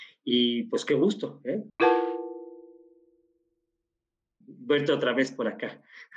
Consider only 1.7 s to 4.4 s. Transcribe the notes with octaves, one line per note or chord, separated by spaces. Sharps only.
E4 F4 A#4 B4 F#5 A5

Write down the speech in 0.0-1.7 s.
Y pues qué gusto, ¿eh?